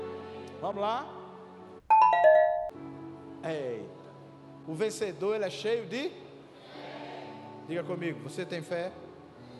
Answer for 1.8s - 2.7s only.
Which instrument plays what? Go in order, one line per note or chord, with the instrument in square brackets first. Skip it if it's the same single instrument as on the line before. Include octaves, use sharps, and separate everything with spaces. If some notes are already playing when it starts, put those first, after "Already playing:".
[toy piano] A5
B5
F5
D#5
F5